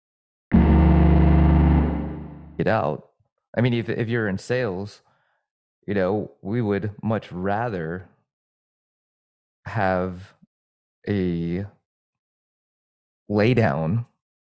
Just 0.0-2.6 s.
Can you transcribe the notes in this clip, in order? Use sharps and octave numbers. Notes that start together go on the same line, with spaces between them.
D2 F3 A3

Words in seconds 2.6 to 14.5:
it out. I mean, if, if you're in sales, you know, we would much rather have a laydown